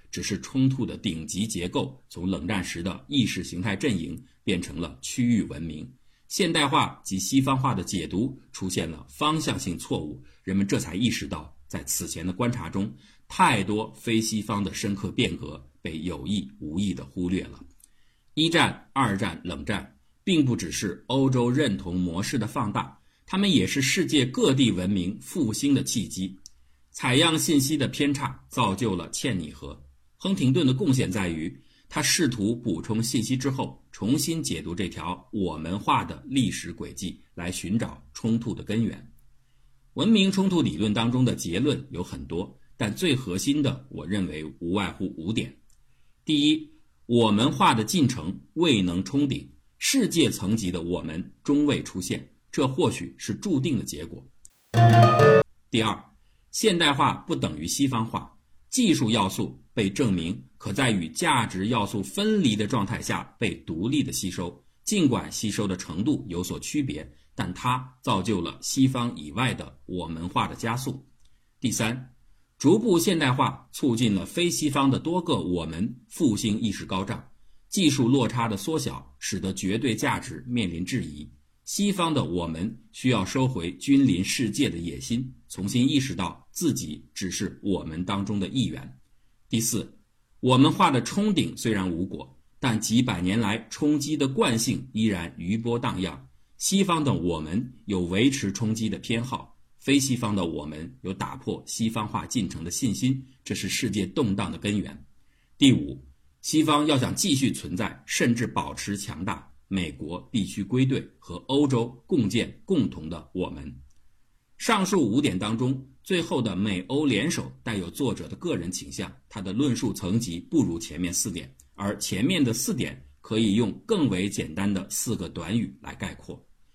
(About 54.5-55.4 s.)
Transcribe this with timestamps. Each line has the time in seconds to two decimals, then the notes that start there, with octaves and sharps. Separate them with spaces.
54.74 A#2 F4
54.89 A#2 F4
55.03 D#5
55.19 D3 F#3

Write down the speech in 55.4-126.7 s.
第二，现代化不等于西方化。技术要素被证明可在与价值要素分离的状态下被独立的吸收，尽管吸收的程度有所区别，但它造就了西方以外的我们化的加速。第三，逐步现代化促进了非西方的多个我们复兴意识高涨，技术落差的缩小使得绝对价值面临质疑。西方的我们需要收回君临世界的野心，重新意识到自己只是我们当中的一员。第四，我们画的冲顶虽然无果，但几百年来冲击的惯性依然余波荡漾。西方的我们有维持冲击的偏好，非西方的我们有打破西方化进程的信心。这是世界动荡的根源。第五，西方要想继续存在，甚至保持强大，美国必须归队和欧洲共建共同的我们。上述五点当中，最后的美欧联手带有作者的个人倾向，他的论述层级不如前面四点，而前面的四点可以用更为简单的四个短语来概括。